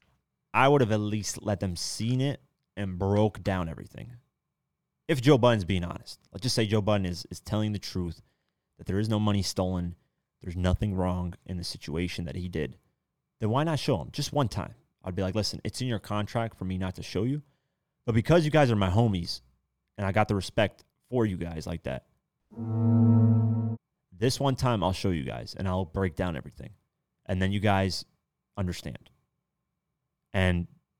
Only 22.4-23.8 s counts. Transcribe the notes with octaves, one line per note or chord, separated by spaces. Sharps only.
A2 A#3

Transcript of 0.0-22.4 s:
I would have at least let them seen it and broke down everything if Joe Budden's being honest. Let's just say Joe Budden is, is telling the truth that there is no money stolen, there's nothing wrong in the situation that he did, then why not show them just one time? I'd be like, listen, it's in your contract for me not to show you. But because you guys are my homies and I got the respect for you guys like that,